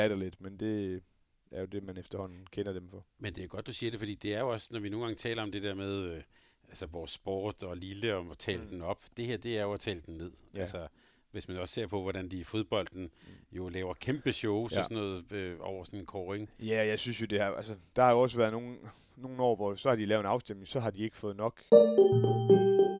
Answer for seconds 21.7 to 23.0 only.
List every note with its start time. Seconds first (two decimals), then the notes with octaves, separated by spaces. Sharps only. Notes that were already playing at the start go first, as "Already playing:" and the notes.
21.72 A3 A#4 D5
21.98 G4
22.12 A#2
22.24 G4
22.50 G3 G4
22.79 G4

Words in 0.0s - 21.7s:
latterligt, men det, er jo det, man efterhånden kender dem for. Men det er godt, du siger det, fordi det er jo også, når vi nogle gange taler om det der med øh, altså vores sport og lille, om at tale mm. den op. Det her, det er jo at tale den ned. Ja. Altså, hvis man også ser på, hvordan de i fodbolden jo laver kæmpe shows ja. og sådan noget øh, over sådan en kåring. Ja, jeg synes jo det her, altså, der har jo også været nogle, nogle år, hvor så har de lavet en afstemning, så har de ikke fået nok